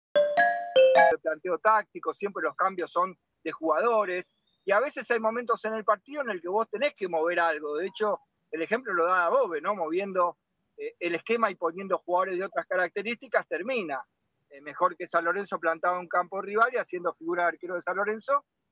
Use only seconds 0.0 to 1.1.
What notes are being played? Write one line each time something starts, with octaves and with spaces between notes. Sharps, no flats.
D5
F5 G#6
C5 E7
E5 F5 G#5 G#6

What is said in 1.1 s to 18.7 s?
de planteo táctico, siempre los cambios son de jugadores, y a veces hay momentos en el partido en el que vos tenés que mover algo, de hecho, el ejemplo lo da Bobe, ¿no? Moviendo eh, el esquema y poniendo jugadores de otras características, termina. Eh, mejor que San Lorenzo plantado un campo rival y haciendo figura de arquero de San Lorenzo